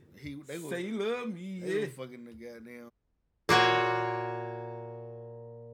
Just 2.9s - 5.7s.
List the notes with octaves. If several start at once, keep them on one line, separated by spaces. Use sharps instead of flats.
A#2 A#3 F#4 C#5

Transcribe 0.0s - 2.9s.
he, they was, Say you love me, They yeah. was fucking the goddamn.